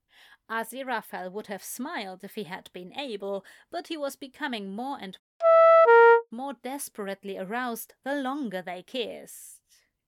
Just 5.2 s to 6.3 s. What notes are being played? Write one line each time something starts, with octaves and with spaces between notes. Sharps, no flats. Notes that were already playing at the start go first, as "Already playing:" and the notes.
E5
A#4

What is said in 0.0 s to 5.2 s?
Aziraphale would have smiled if he had been able, but he was becoming more and